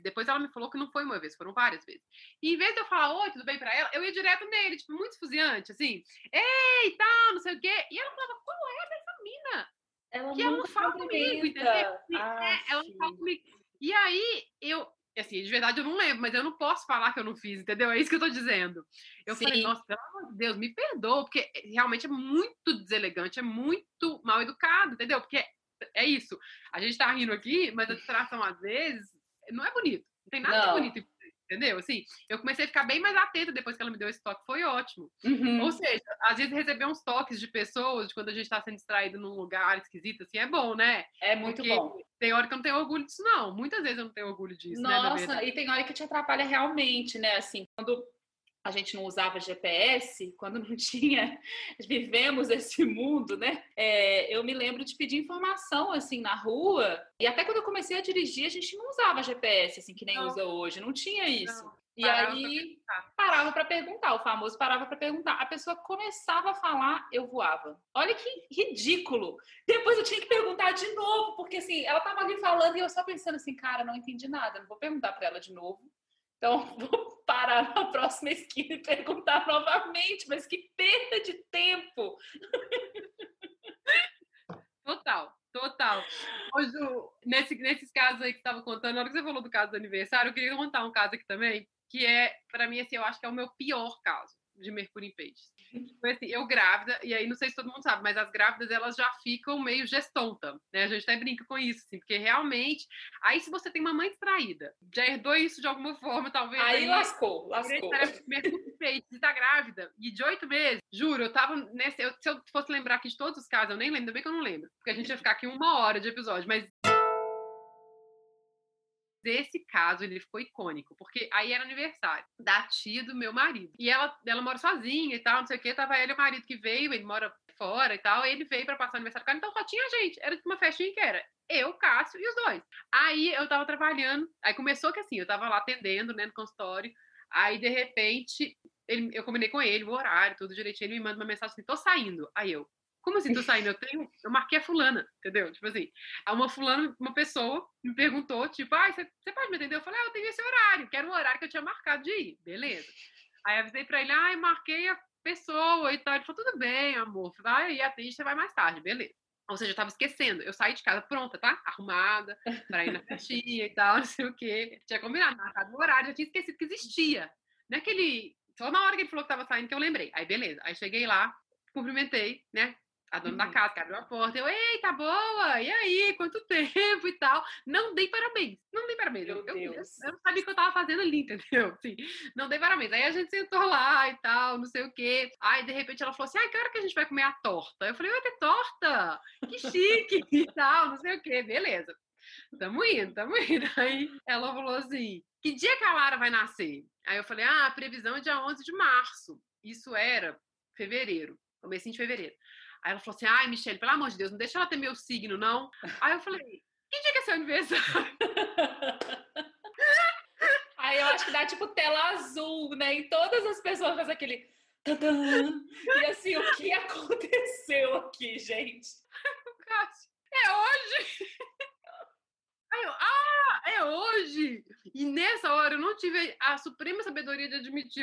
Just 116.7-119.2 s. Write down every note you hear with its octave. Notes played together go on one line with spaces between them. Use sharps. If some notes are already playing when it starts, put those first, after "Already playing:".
A4 B4 E5 F5